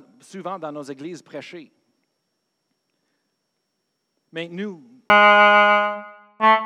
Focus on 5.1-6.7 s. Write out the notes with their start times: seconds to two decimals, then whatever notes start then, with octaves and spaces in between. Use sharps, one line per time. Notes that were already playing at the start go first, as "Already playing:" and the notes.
Already playing: G#3
6.42 A3